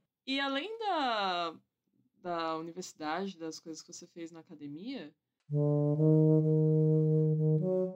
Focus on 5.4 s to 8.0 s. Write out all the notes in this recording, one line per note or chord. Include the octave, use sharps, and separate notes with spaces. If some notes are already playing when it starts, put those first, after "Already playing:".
D3
D#3
D#3
D#3
F#3